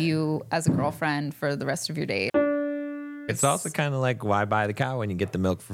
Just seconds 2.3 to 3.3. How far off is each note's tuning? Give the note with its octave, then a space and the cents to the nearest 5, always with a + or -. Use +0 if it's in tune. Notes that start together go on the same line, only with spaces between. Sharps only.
D4 -25